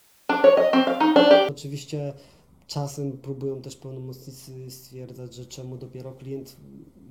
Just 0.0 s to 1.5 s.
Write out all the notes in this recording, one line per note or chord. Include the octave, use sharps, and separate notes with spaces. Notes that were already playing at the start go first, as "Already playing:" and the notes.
D4
C#5
D#5
C4
F5
D#4
D4
G4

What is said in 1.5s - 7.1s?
Oczywiście czasem próbują też pełnomocnicy stwierdzać, że czemu dopiero klient